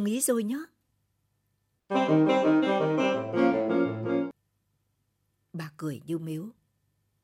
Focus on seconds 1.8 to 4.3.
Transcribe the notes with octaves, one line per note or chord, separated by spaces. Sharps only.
G3 C4
D#3
G3 C4
D#3
G3 C4
D#3
G3 C4
A2
F3 A#3 C#4
A2
F3 A#3 C#4
A2
F3 A#3 C#4